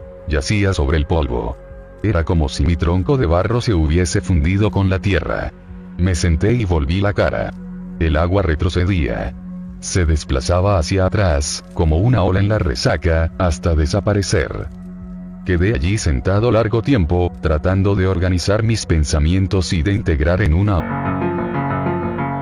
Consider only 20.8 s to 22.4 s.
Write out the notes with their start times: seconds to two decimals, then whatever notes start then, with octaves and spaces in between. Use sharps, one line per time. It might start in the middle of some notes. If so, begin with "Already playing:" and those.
Already playing: F#1
20.90 C#3
21.05 F#2
21.21 F3
21.38 F#1
21.54 C#3
21.70 F#2
21.86 F3
22.02 F#1
22.18 C#3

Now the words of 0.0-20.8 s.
Yacía sobre el polvo. Era como si mi tronco de barro se hubiese fundido con la tierra. Me senté y volví la cara. El agua retrocedía. Se desplazaba hacia atrás, como una ola en la resaca, hasta desaparecer. Quedé allí sentado largo tiempo, tratando de organizar mis pensamientos y de integrar en una